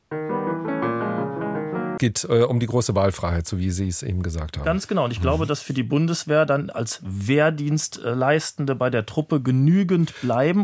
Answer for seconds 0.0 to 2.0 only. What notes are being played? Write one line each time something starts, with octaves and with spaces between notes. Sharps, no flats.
D#3
G3 B3
E3
A3 C#4
A#2
F3 G#3
C#3
E3 G#3
D#3
F#3 A#3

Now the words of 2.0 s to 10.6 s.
geht äh, um die große Wahlfreiheit, so wie Sie es eben gesagt haben. Ganz genau. Und ich mhm. glaube, dass für die Bundeswehr dann als Wehrdienstleistende bei der Truppe genügend bleiben.